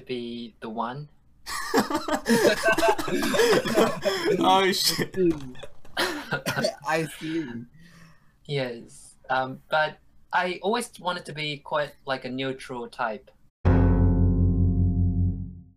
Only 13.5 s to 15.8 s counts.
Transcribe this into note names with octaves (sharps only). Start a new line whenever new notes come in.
F#1 F2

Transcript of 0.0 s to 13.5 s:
be the one. oh shit! I see. Yes, um, but I always wanted to be quite like a neutral type,